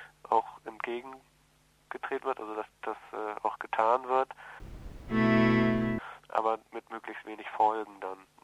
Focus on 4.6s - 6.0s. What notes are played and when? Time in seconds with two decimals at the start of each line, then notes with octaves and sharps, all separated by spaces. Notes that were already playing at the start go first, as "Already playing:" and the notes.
5.10 B2 A3 E4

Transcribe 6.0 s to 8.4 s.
aber mit möglichst wenig Folgen dann.